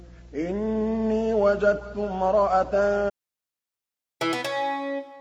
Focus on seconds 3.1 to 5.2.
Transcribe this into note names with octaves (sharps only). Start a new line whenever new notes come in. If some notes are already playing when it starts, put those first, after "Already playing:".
E3
B3
C#4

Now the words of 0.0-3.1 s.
إِنِّي وَجَدتُّ امْرَأَةً